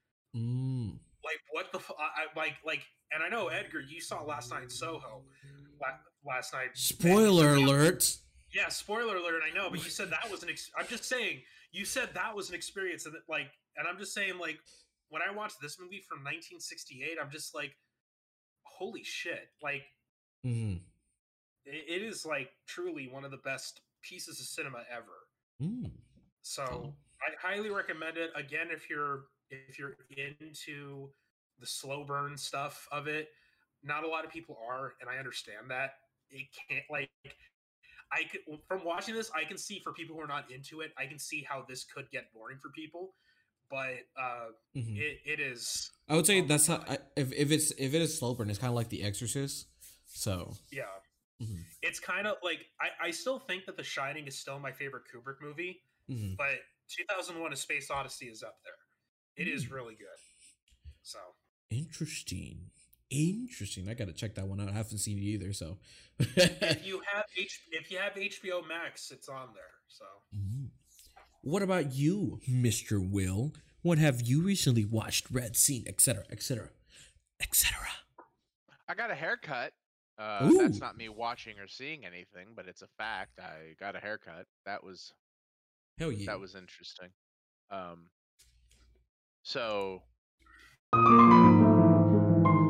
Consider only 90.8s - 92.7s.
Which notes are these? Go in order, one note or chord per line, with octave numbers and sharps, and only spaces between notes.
A#2 D#6
A#3 D6
C6
F3 B5
G#2
A3
E3
G#2
G#3
E3
D#3 C6